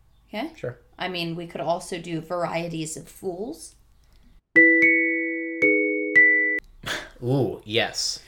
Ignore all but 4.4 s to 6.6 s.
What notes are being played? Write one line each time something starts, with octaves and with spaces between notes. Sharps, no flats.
E4 B4 B6
C#7
D#4 G#4 B4 C#7
B6